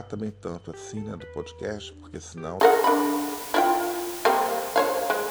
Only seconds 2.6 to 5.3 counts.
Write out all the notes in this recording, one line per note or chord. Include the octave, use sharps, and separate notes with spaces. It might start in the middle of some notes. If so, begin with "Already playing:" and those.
G#4 A#4 F#5
D4 B5
E4 F4 G5
G3 A#3 C4
C5 C#5 F5
G#3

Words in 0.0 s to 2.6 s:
também tanto assim, né, do podcast, porque senão